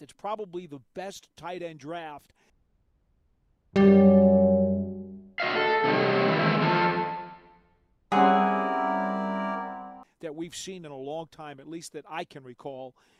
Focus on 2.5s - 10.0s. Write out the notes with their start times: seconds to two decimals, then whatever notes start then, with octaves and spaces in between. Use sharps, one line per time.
3.76 F#2 G3
5.40 F#4 D#5 F5
5.55 A4
5.84 C3 F#3 G3 D#4
6.28 D#3 E4
6.39 D#3 G#3 B3 C4 E4
6.60 F2 F3 F4 A4 A5
8.12 G3 C4 C#4 E4 G#4 A#4 D5 F#5